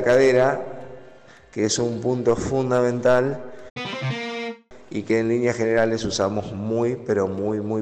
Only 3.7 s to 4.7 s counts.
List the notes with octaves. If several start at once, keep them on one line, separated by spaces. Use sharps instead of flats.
B3
G3
C4
C3
A#3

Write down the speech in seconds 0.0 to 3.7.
cadera, que es un punto fundamental